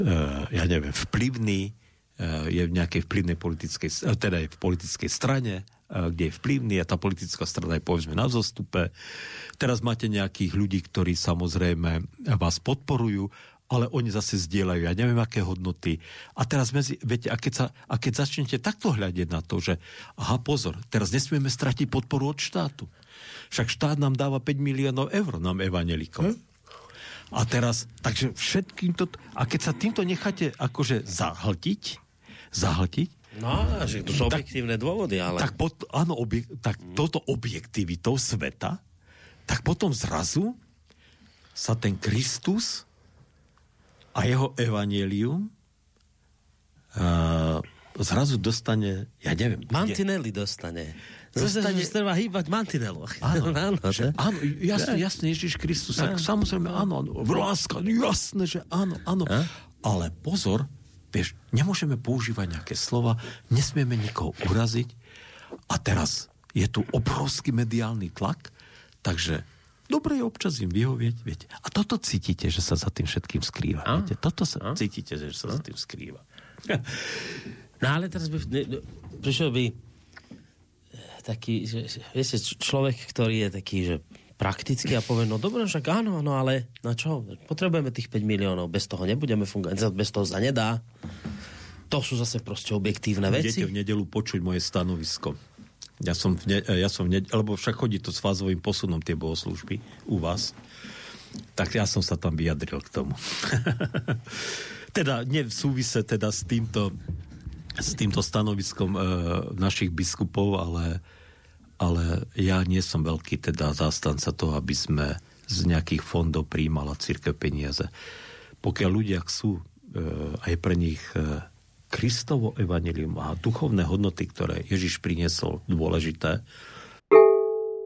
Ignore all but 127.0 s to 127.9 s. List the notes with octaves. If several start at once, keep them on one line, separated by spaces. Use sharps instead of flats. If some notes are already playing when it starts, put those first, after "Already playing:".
G4 A4 E5 G#5